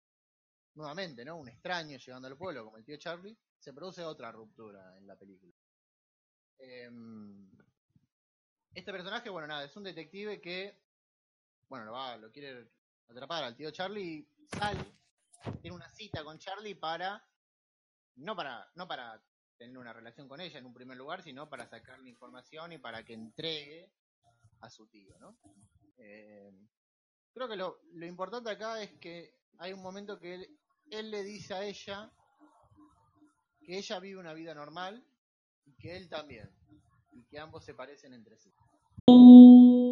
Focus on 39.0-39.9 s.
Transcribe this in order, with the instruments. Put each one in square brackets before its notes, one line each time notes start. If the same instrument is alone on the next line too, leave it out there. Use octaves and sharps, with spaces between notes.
[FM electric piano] B3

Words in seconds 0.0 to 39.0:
nuevamente, ¿no? Un extraño llegando al pueblo, como el tío Charlie, se produce otra ruptura en la película. Em, este personaje, bueno, nada, es un detective que, bueno, lo, va, lo quiere atrapar al tío Charlie y sale, tiene una cita con Charlie para, no para, no para tener una relación con ella en un primer lugar, sino para sacarle información y para que entregue a su tío, ¿no? Eh, creo que lo, lo importante acá es que hay un momento que él, él le dice a ella que ella vive una vida normal y que él también, y que ambos se parecen entre sí.